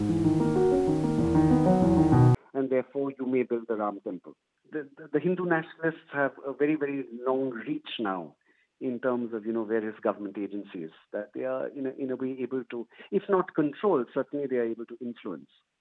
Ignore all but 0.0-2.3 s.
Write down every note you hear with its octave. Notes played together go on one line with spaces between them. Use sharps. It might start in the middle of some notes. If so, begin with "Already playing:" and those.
Already playing: G#2
E3
D#3
A#3
F#4
C#4
D#3
A#3
E2
D#3
B3
F#3
E2
D#3
B2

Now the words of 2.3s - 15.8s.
and therefore you may build the Ram temple. The, the, the Hindu nationalists have a very, very long reach now in terms of you know various government agencies that they are in a, in a way able to, if not control, certainly they are able to influence.